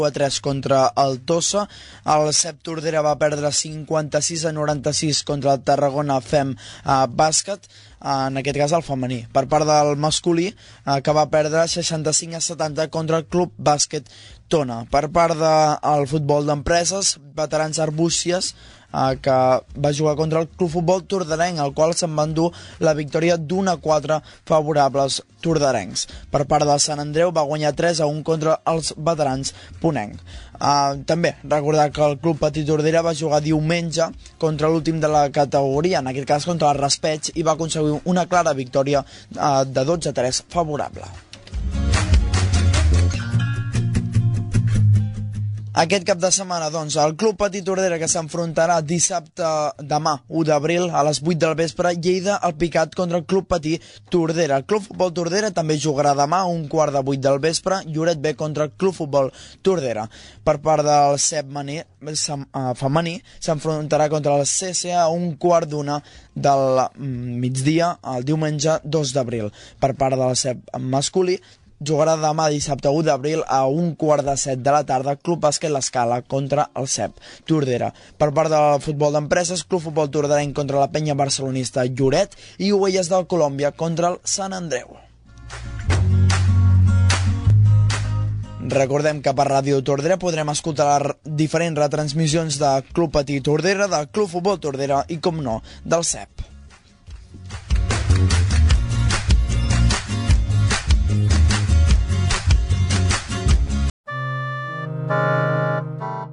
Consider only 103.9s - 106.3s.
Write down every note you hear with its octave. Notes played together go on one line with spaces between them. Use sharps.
C3 D5
C3 D#3
G#3 C#4 D5
G3 A3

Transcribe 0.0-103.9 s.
a 3 contra el Tossa. El Cep Tordera va perdre 56 a 96 contra el Tarragona Fem a bàsquet en aquest cas el femení, per part del masculí, eh, que va perdre 65 a 70 contra el Club Bàsquet Tona. Per part del de, futbol d'empreses, veterans Arbúcies, eh, que va jugar contra el Club Futbol Tordarenc, el qual se'n va endur la victòria d'un a 4 favorables tordarencs. Per part del Sant Andreu va guanyar 3 a 1 contra els veterans Ponenc. Uh, també recordar que el Club Petit Tordera va jugar diumenge contra l'últim de la categoria, en aquest cas contra el Raspeig, i va aconseguir una clara victòria uh, de 12 a 3 favorable. Aquest cap de setmana, doncs, el Club Petit Tordera que s'enfrontarà dissabte demà, 1 d'abril, a les 8 del vespre, Lleida al picat contra el Club Petit Tordera. El Club Futbol Tordera també jugarà demà un quart de 8 del vespre, Lloret B contra el Club Futbol Tordera. Per part del CEP maní, eh, femení, s'enfrontarà contra el CCA a un quart d'una del mm, migdia, el diumenge 2 d'abril. Per part del CEP masculí, jugarà demà dissabte 1 d'abril a un quart de set de la tarda Club Bàsquet L'Escala contra el CEP Tordera. Per part del futbol d'empreses, Club Futbol Torderenc contra la penya barcelonista Lloret i Ovelles del Colòmbia contra el Sant Andreu. Recordem que per Ràdio Tordera podrem escoltar diferents retransmissions de Club Patí Tordera, de Club Futbol Tordera i, com no, del CEP.